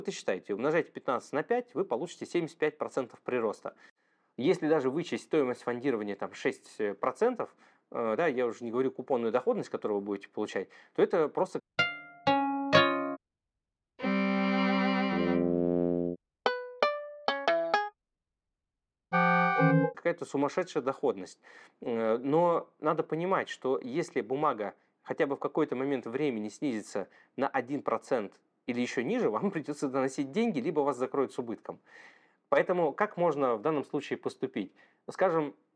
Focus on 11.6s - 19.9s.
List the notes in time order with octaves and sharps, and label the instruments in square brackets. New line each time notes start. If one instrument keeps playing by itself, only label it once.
[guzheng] F5
C#4
F4 C#5 D#5
[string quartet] G3 C4
[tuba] F2
[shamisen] B4
D5
C#4
E3
G#4
[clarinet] F3 [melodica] G4 F#5 G5
[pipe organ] D#3 E3 C#4 [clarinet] C5